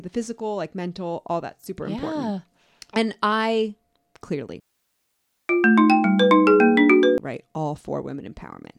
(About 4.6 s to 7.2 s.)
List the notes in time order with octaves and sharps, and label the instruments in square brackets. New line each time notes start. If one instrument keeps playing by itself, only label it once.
[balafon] F4
A3
D#4
G5
G3
B4
D#4
G#4
A#3
D4
F#4
B4